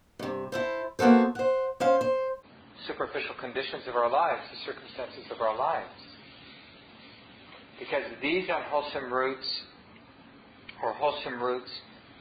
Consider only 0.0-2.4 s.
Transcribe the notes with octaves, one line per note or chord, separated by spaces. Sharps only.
G2 C3
E4 A4 C5
A#3 B3 F#4 A4 C5
C5 F#5
C#4 C5 F5
C5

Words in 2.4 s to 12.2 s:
superficial conditions of our lives, the circumstances of our lives. Because these unwholesome roots or wholesome roots,